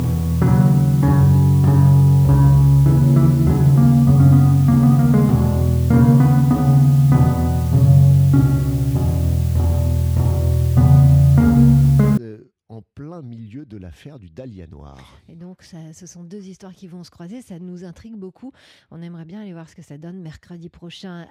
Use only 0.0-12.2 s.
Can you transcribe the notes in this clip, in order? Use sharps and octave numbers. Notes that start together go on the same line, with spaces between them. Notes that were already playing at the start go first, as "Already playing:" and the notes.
Already playing: E2 B2
D#2 C#3 F#3
F#2 C#3
F#2 C#3
C#2 C#3
D#2 C#3 E3
E3
D#2 C#3 F#3
A#3
F#2 C#3 B3
C#4
B3
D#2 C#3 A#3
B3
A#3
G#3
E2 B2
D#2 C#3 A#3
B3
D#2 C#3 B3
E2 B2 B3
F#2 C#3
C#2 B2 C#4
E2 B2
E2 B2
E2 B2
E2 C#3 B3
C#2 C#3 A#3
G#3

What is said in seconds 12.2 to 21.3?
euh, en plein milieu de l'affaire du Dahlia Noir. Et donc, ça, ce sont deux histoires qui vont se croiser. Ça nous intrigue beaucoup. On aimerait bien aller voir ce que ça donne mercredi prochain